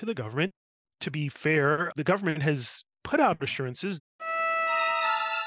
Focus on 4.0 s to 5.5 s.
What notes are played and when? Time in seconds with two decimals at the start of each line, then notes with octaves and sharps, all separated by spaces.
4.25 E5
4.65 A#5 D#6
5.00 A5 E6 F6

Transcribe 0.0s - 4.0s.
the government. To be fair, the government has put out assurances